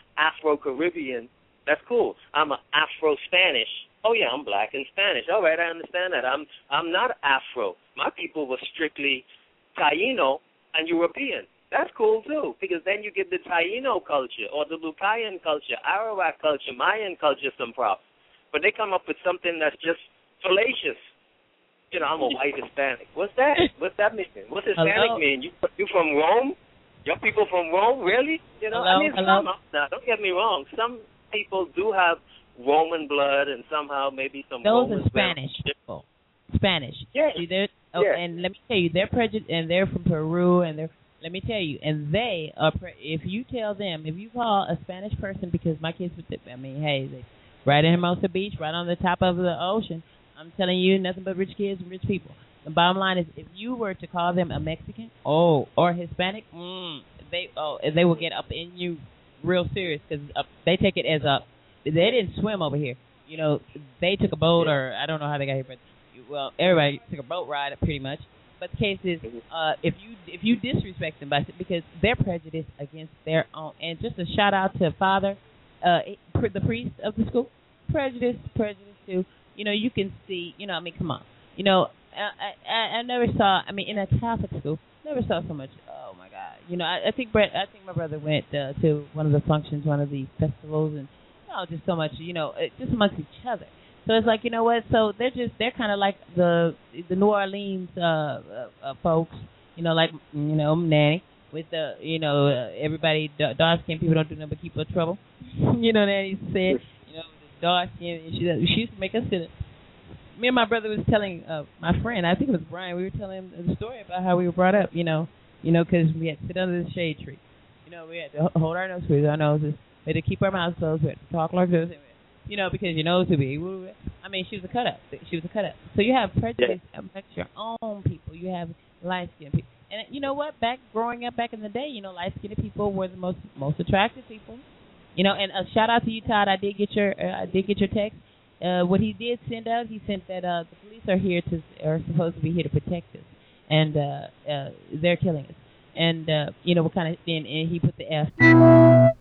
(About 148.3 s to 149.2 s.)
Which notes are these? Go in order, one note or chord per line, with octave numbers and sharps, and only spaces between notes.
B2 E4 B6
E5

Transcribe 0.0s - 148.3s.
Afro-Caribbean," that's cool. I'm a Afro-Spanish. Oh yeah, I'm black and Spanish. All right, I understand that. I'm I'm not Afro. My people were strictly Taino and European. That's cool too, because then you give the Taino culture or the Lucayan culture, Arawak culture, Mayan culture some props. But they come up with something that's just fallacious. You know, I'm a white Hispanic. What's that? What's that mean? What's Hispanic Hello? mean? You you from Rome? young people from Rome, really? You know, Hello, I mean, hello? some now, don't get me wrong. Some people do have Roman blood, and somehow maybe some Those are Spanish people. Spanish. Yeah. See, they're, oh, Yeah. and let me tell you, they're prejudiced, and they're from Peru, and they're. Let me tell you, and they are. Pre- if you tell them, if you call a Spanish person, because my kids, would I mean, hey, they right in Hermosa Beach, right on the top of the ocean. I'm telling you, nothing but rich kids and rich people. The bottom line is, if you were to call them a Mexican, oh, or Hispanic, mm, they oh, they will get up in you real serious because uh, they take it as a. They didn't swim over here. You know, they took a boat, or I don't know how they got here, but well, everybody took a boat ride, pretty much. But the case is, uh, if you if you disrespect them by because they're prejudiced against their own, and just a shout out to Father, uh, the priest of the school, prejudice, prejudice too. You know, you can see. You know, I mean, come on. You know, I I, I never saw. I mean, in a Catholic school, never saw so much. Oh my God. You know, I, I think Brett. I think my brother went uh, to one of the functions, one of the festivals, and know, just so much. You know, just amongst each other. So it's like you know what? So they're just they're kind of like the the New Orleans uh, uh, uh folks, you know, like you know Nanny with the you know uh, everybody dark skin people don't do nothing but keep up trouble. you know Nanny said, you know, dark skin. and She she used to make us sit. Me and my brother was telling uh, my friend, I think it was Brian. We were telling him the story about how we were brought up. You know, you know, because we had to sit under the shade tree. You know, we had to hold our nose with our noses. We had to keep our mouths closed. We had to talk like this you know, because your nose would be. I mean, she was a cut up. She was a cut up. So you have prejudice amongst your own people. You have light skinned people, and you know what? Back growing up back in the day, you know, light skinned people were the most most attractive people. You know, and a shout out to you, Todd. I did get your uh, I did get your text. Uh, what he did send out, he sent that uh, the police are here to are supposed to be here to protect us, and uh, uh, they're killing us. And uh, you know what kind of and, and he put the F.